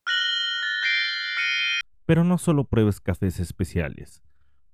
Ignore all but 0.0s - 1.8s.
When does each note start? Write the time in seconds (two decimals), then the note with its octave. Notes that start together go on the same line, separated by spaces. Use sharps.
0.07 F6 F#6 A#6 F#7 G7
0.63 A6
0.82 G6 A#6 C7 D7
1.37 F6 A#6 C#7 D#7
1.60 D#7